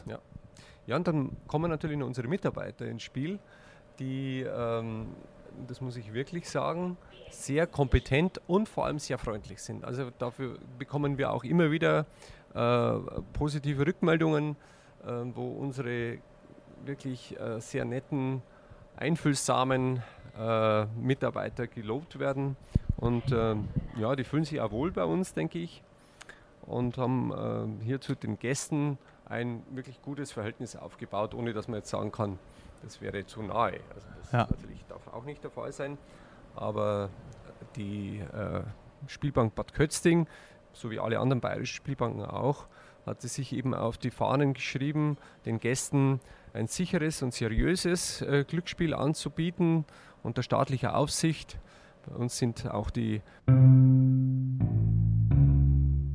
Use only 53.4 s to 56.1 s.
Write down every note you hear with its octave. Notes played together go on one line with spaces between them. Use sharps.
C3
A1
C#2